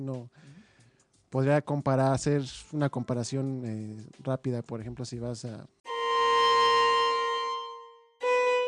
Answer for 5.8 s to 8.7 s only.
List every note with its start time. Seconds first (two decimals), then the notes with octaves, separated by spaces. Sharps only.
5.90 A#4 C6
8.22 B4